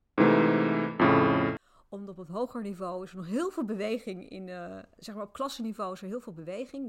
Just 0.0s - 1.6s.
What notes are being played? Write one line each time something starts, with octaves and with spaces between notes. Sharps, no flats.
G#2 C3 E3 A3
F2 A2 C#3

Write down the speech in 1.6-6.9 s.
omdat op het hoger niveau is er nog heel veel beweging in, eh, zeg maar op klasseniveau is er heel veel beweging.